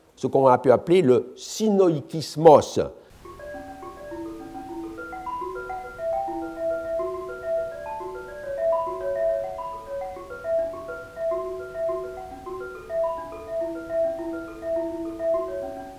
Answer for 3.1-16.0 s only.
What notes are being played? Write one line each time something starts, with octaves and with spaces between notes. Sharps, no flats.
G4
D5
C#4
C#4
G4
D5
E4
A4
C#4
C#4
E4
A4
B4
F#5
B5
F#4
B4
F#5
B4
E5
G5
E4
B4
E5
B4
E5
F#4
F#4
B4
E5
B4
D5
A5
F#4
B4
D5
C#5
E5
B5
F#4
C#5
E5
C#5
F#5
B5
A4
C#5
F#5
G4
B4
E5
D4
G4
B4
B4
E5
F#4
F#4
B4
E5
F#4
B4
F#5
C#4
F#4
B4
A4
E5
B5
D4
A4
E5
E4
B4
E5
C#4
E4
B4
A4
E5
E4
E4
A4
E5
F#4
C#5
C#4
C#4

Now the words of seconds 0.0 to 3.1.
ce qu'on a pu appeler le synoikismos,